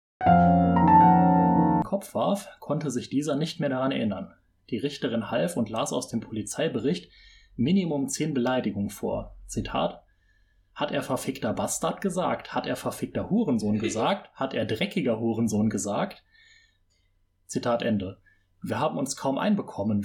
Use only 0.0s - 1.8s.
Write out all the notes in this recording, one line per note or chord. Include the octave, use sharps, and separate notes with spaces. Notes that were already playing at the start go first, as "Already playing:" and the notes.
F#5
F2 F5
C#4
A#3
A#5
D#3
A5
F2 F#5
C#4
A#3
D#3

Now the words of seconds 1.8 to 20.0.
Kopf warf, konnte sich dieser nicht mehr daran erinnern. Die Richterin half und las aus dem Polizeibericht, Minimum zehn Beleidigungen vor. Zitat hat er verfickter Bastard gesagt? Hat er verfickter Hurensohn gesagt? Hat er dreckiger Hurensohn gesagt? Zitat Ende. Wir haben uns kaum einbekommen,